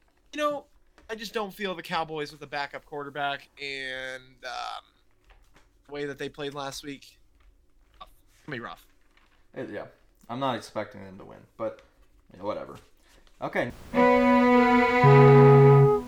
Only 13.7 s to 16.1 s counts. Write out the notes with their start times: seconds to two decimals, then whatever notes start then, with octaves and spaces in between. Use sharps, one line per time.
13.95 B3 C#5
14.54 A#4
15.03 C#3 G#4